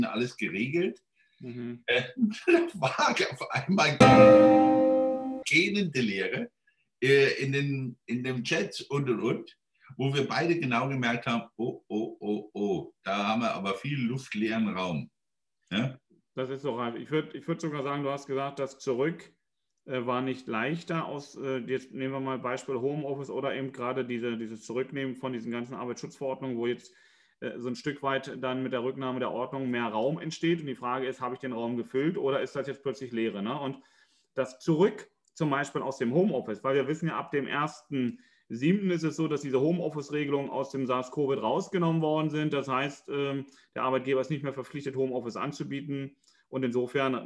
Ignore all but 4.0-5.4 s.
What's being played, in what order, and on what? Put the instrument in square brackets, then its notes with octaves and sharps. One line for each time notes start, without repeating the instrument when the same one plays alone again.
[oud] C4 D#4